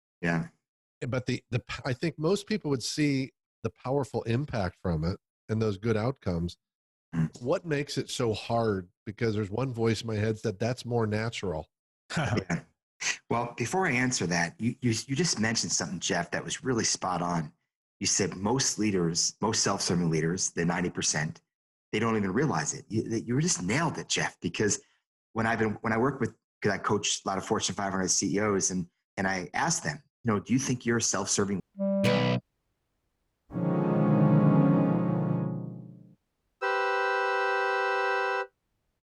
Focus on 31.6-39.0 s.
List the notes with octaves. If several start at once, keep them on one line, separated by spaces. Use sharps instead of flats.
G3
B1 D#3 B4 D5
B2 D3 D#3 F3 G#3 C#4
G4 B4 C5 E6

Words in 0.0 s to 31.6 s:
Yeah. But the, the, I think most people would see the powerful impact from it and those good outcomes. What makes it so hard? Because there's one voice in my head that that's more natural. yeah. Well, before I answer that, you, you, you just mentioned something, Jeff, that was really spot on. You said most leaders, most self serving leaders, the 90%, they don't even realize it. You, you just nailed it, Jeff, because when I've been, when I work with, because I coach a lot of Fortune 500 CEOs and, and I ask them, you know, do you think you're a self serving